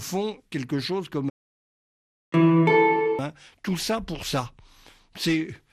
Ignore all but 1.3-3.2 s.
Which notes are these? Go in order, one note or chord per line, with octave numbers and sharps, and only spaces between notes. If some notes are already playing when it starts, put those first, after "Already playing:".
E3
A4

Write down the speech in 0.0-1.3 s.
fond quelque chose comme